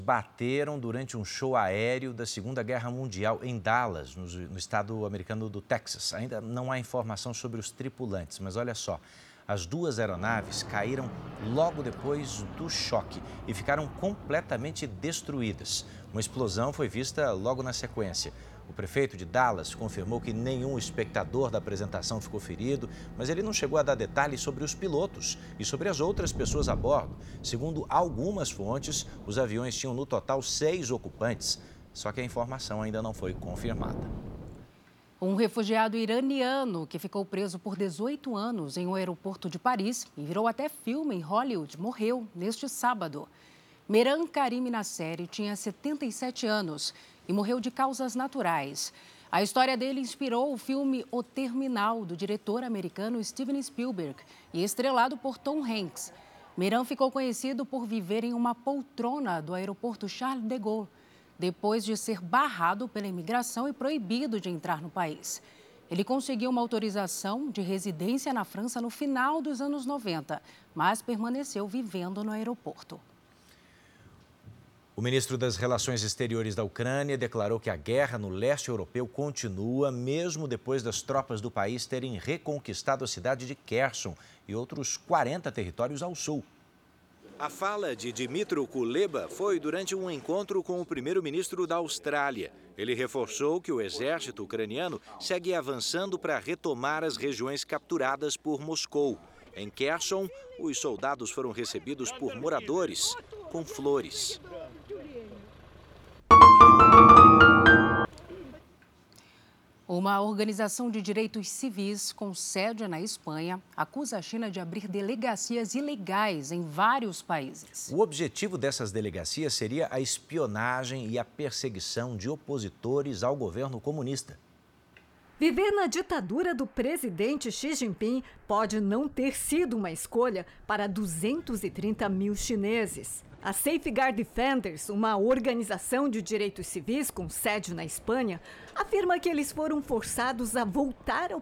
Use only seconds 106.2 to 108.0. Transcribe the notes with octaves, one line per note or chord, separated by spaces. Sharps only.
C#6
C6
D6
E6
C#6
D6
D6
D#6
F6
G6